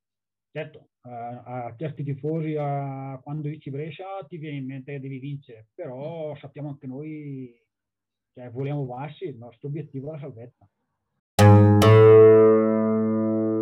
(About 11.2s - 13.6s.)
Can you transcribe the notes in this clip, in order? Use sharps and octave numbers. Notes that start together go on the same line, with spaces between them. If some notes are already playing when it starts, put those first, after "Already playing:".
G#2
A2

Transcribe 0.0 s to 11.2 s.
certo, a, a certi tifosi, a, quando dici Brescia ti viene in mente che devi vincere, però sappiamo anche noi, cioè, vogliamo bassi, il nostro obiettivo è la salvezza.